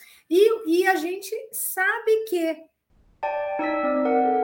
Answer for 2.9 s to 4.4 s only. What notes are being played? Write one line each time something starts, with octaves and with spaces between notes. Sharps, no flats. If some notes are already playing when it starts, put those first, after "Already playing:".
D5 G5 A5
D#4 D5 E6 B6
C4 D5
A#4 F#5
A4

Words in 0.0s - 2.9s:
E, e a gente sabe que